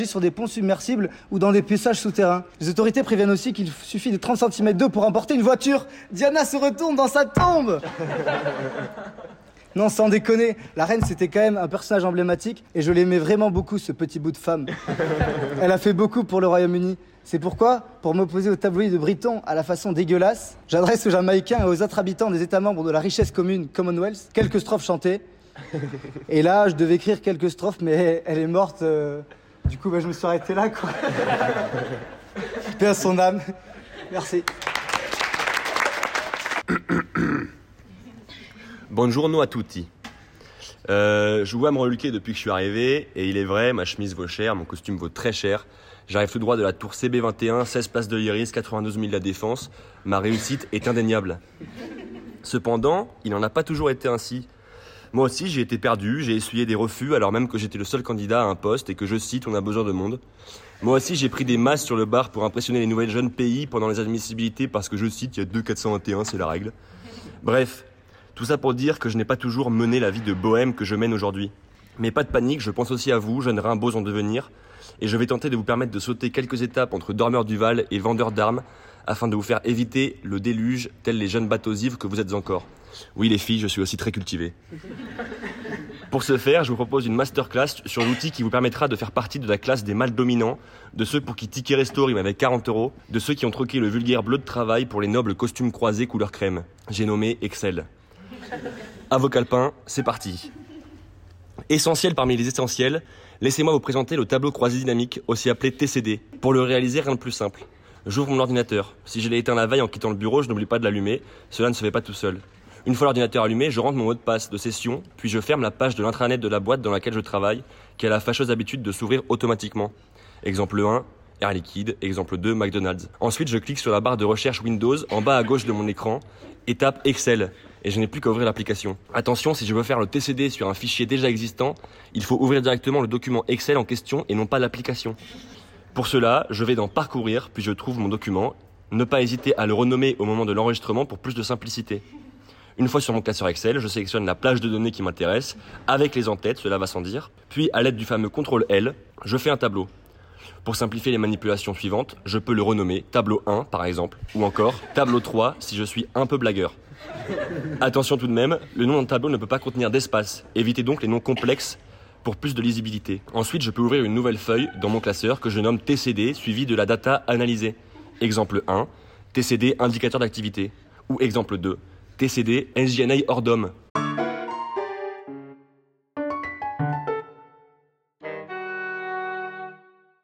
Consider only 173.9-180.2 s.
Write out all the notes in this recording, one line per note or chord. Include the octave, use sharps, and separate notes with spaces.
D3 A3 C#6 D6 E6 G#6
A#3 E4 F4 B4 F#5
A#5 C6
G4 G#4 D5
C#3
D4
C#6
B6
G#5
D3
A5
A4
G2 D#3
D#3 G3 F#4